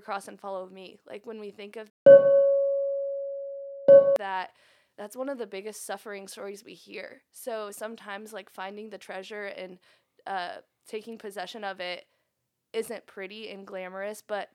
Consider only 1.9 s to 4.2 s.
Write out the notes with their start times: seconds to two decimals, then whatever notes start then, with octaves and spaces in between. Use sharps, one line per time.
2.06 C#5
3.88 C#5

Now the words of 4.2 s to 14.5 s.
that, that's one of the biggest suffering stories we hear. So sometimes like finding the treasure and uh, taking possession of it isn't pretty and glamorous, but